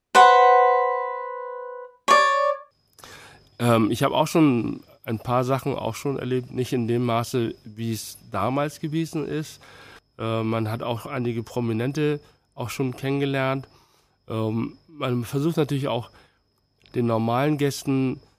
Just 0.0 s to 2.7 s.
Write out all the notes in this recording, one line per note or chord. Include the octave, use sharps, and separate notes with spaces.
B4 C5 F#5
C#5 D5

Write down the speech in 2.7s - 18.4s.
Ähm, ich habe auch schon ein paar Sachen auch schon erlebt, nicht in dem Maße, wie es damals gewesen ist. Äh, man hat auch einige Prominente auch schon kennengelernt. Ähm, man versucht natürlich auch den normalen Gästen,